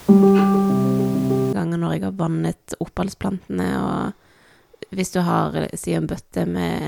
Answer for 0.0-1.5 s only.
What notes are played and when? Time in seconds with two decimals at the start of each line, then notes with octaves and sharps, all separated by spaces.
0.08 G3
0.23 G4
0.39 G4
0.54 G4
0.69 C3
0.84 C4
0.99 G4
1.15 C3
1.30 G4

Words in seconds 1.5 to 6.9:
ganger når jeg har vannet oppholdsplantene, og hvis du har, si, en bøtte med